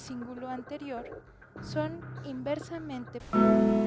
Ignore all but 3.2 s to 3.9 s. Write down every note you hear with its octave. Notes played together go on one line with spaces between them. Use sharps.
B2 F#3 G#3 B3 E4 A4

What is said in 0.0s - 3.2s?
cíngulo anterior, son inversamente